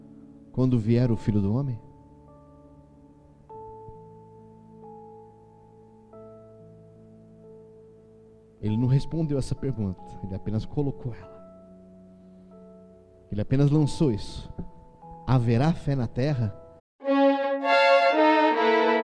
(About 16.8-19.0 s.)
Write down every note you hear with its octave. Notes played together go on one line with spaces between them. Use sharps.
C#4
C#5 F5 A5
D#4 A4
A#3 E4 A4 B4